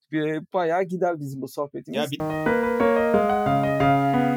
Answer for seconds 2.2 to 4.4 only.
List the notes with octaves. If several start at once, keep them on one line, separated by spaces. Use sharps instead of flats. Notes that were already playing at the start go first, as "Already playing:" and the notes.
Already playing: D#3
D#5
A#3 B4
B4
A#3 C#5
D#5
G#3 F5
F#5
C#3 F5
D#5
C#3 F5
B3